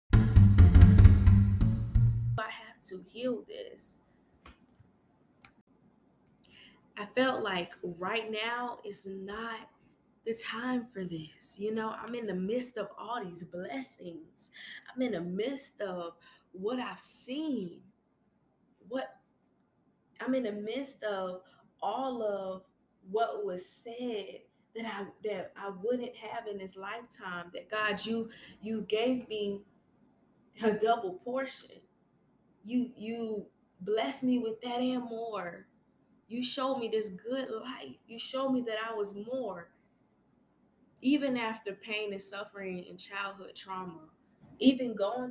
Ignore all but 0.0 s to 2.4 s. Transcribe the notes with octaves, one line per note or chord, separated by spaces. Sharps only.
A2
G2
F2
F2
G2
G2
F2
G2
A2
A#2